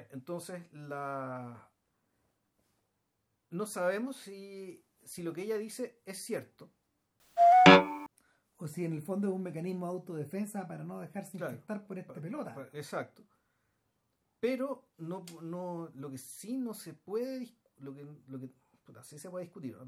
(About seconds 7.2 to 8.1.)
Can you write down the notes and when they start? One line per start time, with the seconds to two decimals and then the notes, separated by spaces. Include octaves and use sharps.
7.38 F5
7.52 F#5
7.66 F#2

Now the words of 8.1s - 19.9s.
O si en el fondo es un mecanismo de autodefensa para no dejarse Claro. infectar por este pelota. Exacto. Pero no, no, lo que sí no se puede, lo que, lo que puta, sí se puede discutir, ¿no?